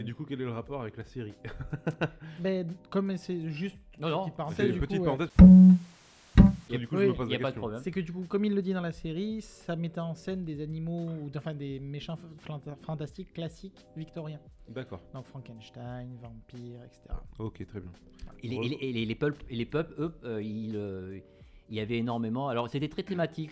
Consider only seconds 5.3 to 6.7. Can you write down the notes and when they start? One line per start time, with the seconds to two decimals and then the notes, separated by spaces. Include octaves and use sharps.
5.39 F#3
6.38 G3